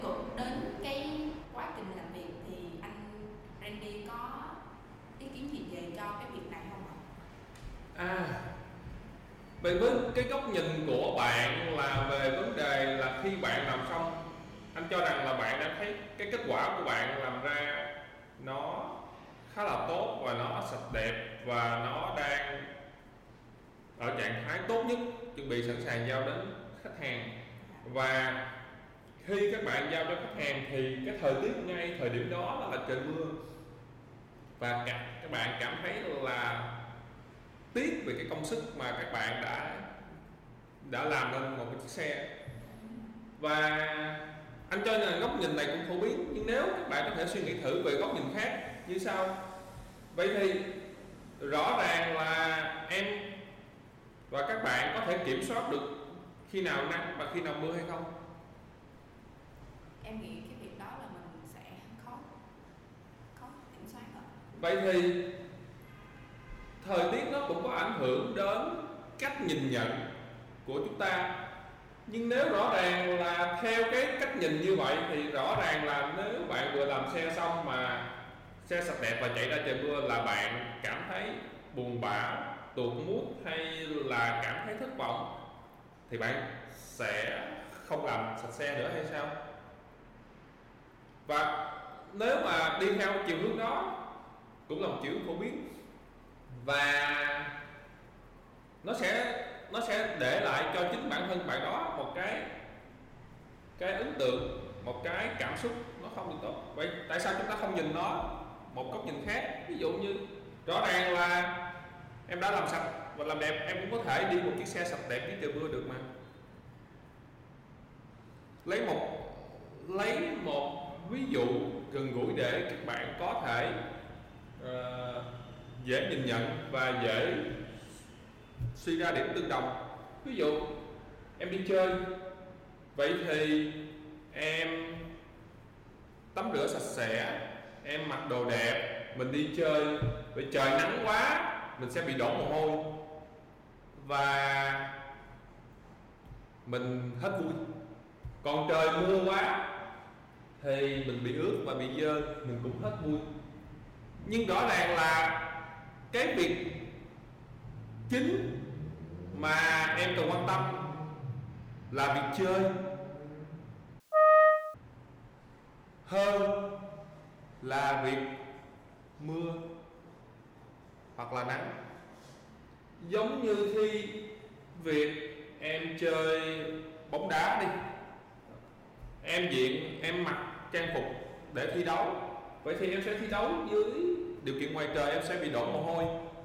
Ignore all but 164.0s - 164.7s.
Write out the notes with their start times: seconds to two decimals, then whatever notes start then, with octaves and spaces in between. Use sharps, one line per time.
164.14 D#5